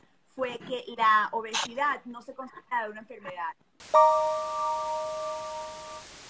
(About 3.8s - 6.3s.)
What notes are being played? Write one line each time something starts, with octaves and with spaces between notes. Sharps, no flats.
D#5 A#5 D6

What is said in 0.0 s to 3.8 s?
fue que la obesidad no se considera una enfermedad.